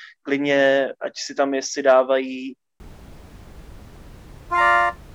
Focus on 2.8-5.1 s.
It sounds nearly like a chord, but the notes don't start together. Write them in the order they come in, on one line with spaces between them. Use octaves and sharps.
F4 F5 A#5 D5